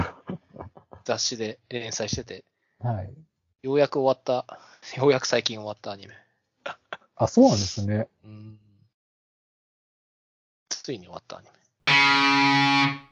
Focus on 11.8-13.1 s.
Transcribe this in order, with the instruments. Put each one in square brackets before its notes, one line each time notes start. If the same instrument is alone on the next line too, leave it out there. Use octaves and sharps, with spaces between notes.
[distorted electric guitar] C#3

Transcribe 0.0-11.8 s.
い う雑誌で連載してて、はい。ようやく終わった、ようやく最近終わったアニメ。あ、そうなんですね。うん。ついに終わったアニメ。